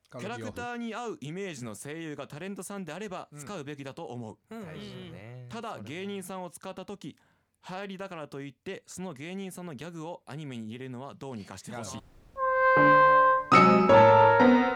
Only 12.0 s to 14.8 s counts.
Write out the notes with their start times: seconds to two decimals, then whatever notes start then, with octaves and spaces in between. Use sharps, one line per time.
12.38 C5
12.77 D3
13.52 C3 F#3 G#3 D#6 E6 C#7
13.89 A2 A#4 C#5 A5
14.40 B3 C4 A#5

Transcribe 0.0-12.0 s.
キャラクターに合うイメージの声優がタレントさんであれば使うべきだと思う。大事だね。ただ芸人さんを使った時流行りだからといってその芸人さんのギャグをアニメに入れるのはどうにかしてほしい。